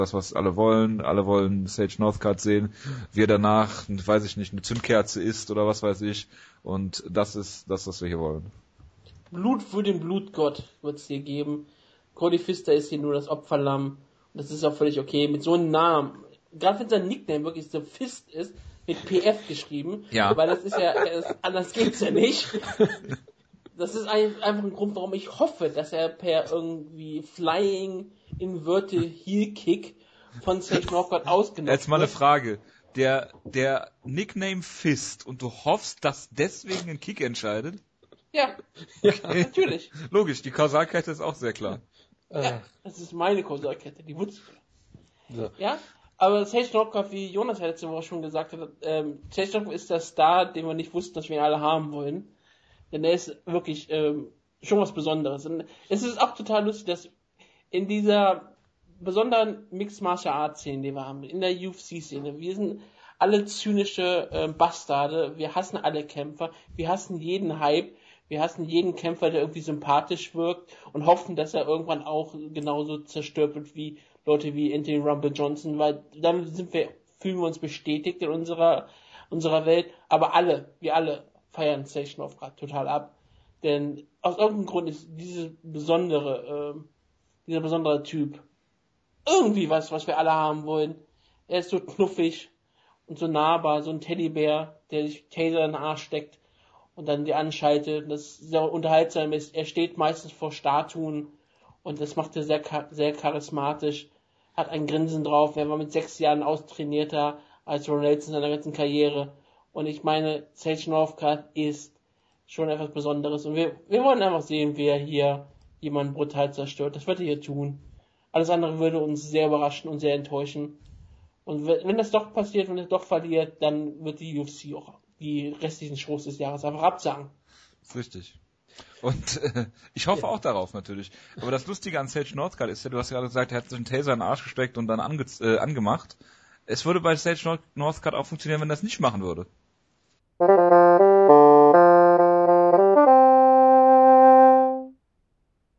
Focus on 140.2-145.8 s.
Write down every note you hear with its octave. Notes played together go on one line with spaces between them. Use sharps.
F3
G3
F3
F3
G3
D3
F3
F3
F3
F3
G3
D4
C4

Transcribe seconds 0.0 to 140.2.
das, was alle wollen. Alle wollen Sage Northcutt sehen, wie er danach, weiß ich nicht, eine Zündkerze ist oder was weiß ich. Und das ist das, was wir hier wollen. Blut für den Blutgott wird es hier geben. Cody Fister ist hier nur das Opferlamm. Und das ist auch völlig okay. Mit so einem Namen, gerade wenn sein Nickname wirklich so Fist ist, mit PF geschrieben. Ja. Weil das ist ja, anders geht's ja nicht. Das ist ein, einfach ein Grund, warum ich hoffe, dass er per irgendwie Flying Inverted Heel Kick von Sage Northcutt ausgenommen Jetzt mal eine. Frage. Der, der Nickname Fist und du hoffst, dass deswegen ein Kick entscheidet? Ja, natürlich. Logisch, die Kausalkette ist auch sehr klar. Ja, das ist meine Kausalkette, die ich. So. Ja, aber Sage Northcutt, wie Jonas ja letzte Woche schon gesagt hat, ähm, Sage Northcutt ist der Star, den wir nicht wussten, dass wir ihn alle haben wollen. Denn er ist wirklich ähm, schon was Besonderes. Und es ist auch total lustig, dass in dieser besonderen Mixed Martial Arts Szene, die wir haben, in der UFC Szene, wir sind alle zynische äh, Bastarde. Wir hassen alle Kämpfer. Wir hassen jeden Hype. Wir hassen jeden Kämpfer, der irgendwie sympathisch wirkt und hoffen, dass er irgendwann auch genauso zerstört wird wie Leute wie Anthony Rumble Johnson, weil dann sind wir, fühlen wir uns bestätigt in unserer, unserer Welt. Aber alle, wir alle feiern Station of God total ab. Denn aus irgendeinem Grund ist diese besondere, äh, dieser besondere Typ irgendwie was, was wir alle haben wollen. Er ist so knuffig und so nahbar, so ein Teddybär, der sich Taser in den Arsch steckt und dann die anschaltet. Das sehr unterhaltsam ist. Er steht meistens vor Statuen und das macht er sehr, sehr charismatisch. Hat ein Grinsen drauf. Er war mit sechs Jahren austrainierter als Ron in seiner ganzen Karriere. Und ich meine, Sage Northcutt ist schon etwas Besonderes. Und wir, wir wollen einfach sehen, wie er hier jemanden brutal zerstört. Das wird er hier tun. Alles andere würde uns sehr überraschen und sehr enttäuschen. Und wenn das doch passiert, wenn es doch verliert, dann wird die UFC auch die restlichen Shows des Jahres einfach absagen. Das ist richtig. Und äh, ich hoffe ja. auch darauf natürlich. Aber das Lustige an Sage Northcutt ist ja, du hast gerade gesagt, er hat sich einen Taser in den Arsch gesteckt und dann ange äh, angemacht. Es würde bei Sage Northcutt auch funktionieren, wenn er das nicht machen würde.